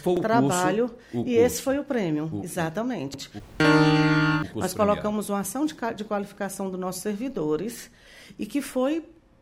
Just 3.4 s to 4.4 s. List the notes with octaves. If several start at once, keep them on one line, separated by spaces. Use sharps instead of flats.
D#3 D4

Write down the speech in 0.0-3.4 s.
o trabalho curso, e esse foi o prêmio, o, exatamente.